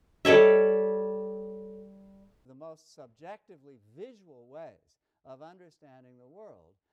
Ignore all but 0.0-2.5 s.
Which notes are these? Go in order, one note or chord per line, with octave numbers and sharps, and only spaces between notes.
G3 A4 C#5 E5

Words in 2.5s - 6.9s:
the most subjectively visual ways, of understanding the world,